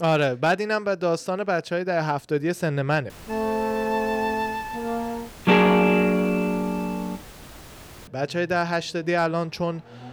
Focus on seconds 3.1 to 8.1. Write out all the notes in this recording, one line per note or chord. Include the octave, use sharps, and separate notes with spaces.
A3 C4 A5
A#3
F#3 A#3 D4 G4 G#4 A#4